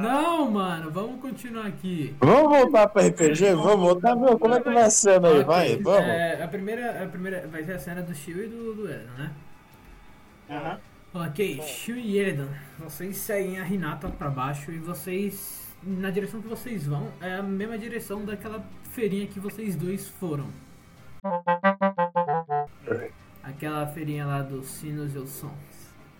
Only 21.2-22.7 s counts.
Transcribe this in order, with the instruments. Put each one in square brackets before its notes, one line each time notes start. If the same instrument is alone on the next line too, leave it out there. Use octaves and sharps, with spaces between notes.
[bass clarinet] G3
F3
F3
G3
G3
F3
F3
D3
E3
D3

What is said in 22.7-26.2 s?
Aquela feirinha lá dos sinos e os sons.